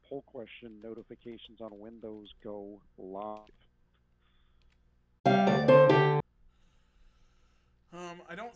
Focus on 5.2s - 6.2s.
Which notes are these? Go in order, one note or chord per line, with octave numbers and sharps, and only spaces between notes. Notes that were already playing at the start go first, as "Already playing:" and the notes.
G3 F5
D2 D5
D3 C5
D3 G4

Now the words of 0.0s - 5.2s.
poll question notifications on when those go live.